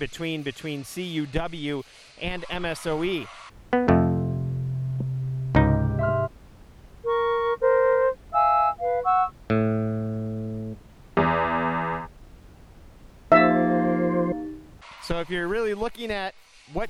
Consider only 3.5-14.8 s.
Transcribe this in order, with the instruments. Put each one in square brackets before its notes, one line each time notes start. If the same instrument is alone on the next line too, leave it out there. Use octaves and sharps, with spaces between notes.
[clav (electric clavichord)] B3
[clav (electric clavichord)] F2 A3 [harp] C3
[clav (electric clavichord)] C#2 D#4 [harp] G#2 G4 D7
[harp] E5 C6 F6
[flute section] A#4 C#6
A#4 C5
E5 F5 G#5 E6
B4 F5
F#5 C#6 E6
[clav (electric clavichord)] A2
[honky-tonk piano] E2
[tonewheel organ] F3 C5 [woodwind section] A#3 [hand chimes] D#4 G4 A6 [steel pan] E5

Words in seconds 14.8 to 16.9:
So if you're really looking at what